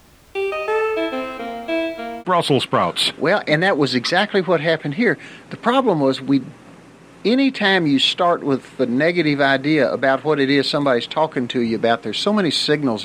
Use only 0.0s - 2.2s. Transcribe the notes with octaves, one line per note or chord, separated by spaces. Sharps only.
G4
D#5
A4
E4
C4
A#3
E4
A#3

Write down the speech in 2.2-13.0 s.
Brussels sprouts. Well, and that was exactly what happened here. The problem was we anytime you start with the negative idea about what it is somebody's talking to you about, there's so many signals